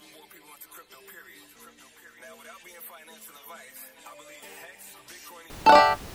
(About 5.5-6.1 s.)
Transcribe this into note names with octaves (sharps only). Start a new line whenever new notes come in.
G4 A4 D5 E5 F#5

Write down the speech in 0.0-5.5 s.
more people into crypto, period. Now, without being financial advice, I believe in Hex, Bitcoin,